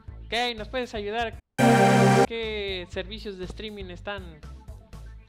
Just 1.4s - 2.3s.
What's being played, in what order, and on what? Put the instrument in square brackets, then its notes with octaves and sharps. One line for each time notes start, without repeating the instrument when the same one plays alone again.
[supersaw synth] C3 G3 A#3 G5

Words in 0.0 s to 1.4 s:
ok, ¿nos puedes ayudar?